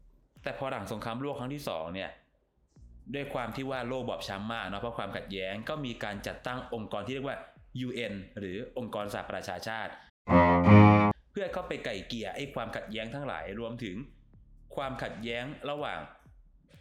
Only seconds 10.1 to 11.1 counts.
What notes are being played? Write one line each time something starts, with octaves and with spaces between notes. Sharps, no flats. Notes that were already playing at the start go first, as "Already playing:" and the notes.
F2
G#2